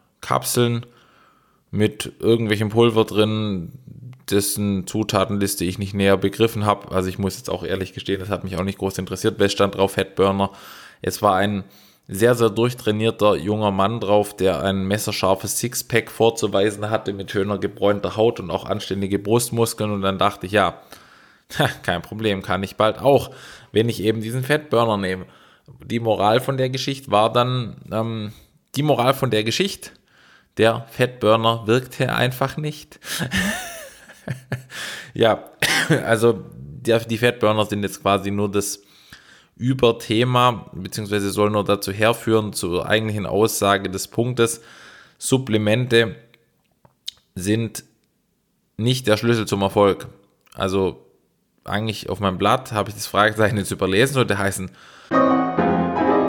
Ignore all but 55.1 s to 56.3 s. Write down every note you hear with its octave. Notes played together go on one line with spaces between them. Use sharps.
E3 C4 C#4 D#5 C#6 D#6
F#5
F2 F3 G#3 A3 F4
C4 D#4 E4 F#4 G#5 B5
G#4 A4 D5 D#5